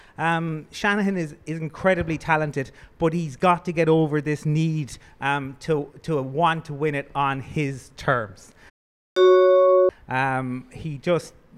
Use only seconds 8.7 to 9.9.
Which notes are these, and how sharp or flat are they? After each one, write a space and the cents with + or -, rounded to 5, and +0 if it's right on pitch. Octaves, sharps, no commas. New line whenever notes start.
F#4 +0 C#5 +0 C#6 +0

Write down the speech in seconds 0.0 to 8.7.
Um, Shanahan is, is incredibly talented, but he's got to get over this need um, to, to want to win it on his terms.